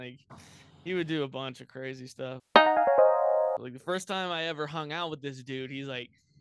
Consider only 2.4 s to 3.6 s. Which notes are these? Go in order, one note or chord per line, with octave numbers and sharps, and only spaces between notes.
D#4 F5 G#5
F#5 A#5
F5 G#5
C#5 F5
C5 D#5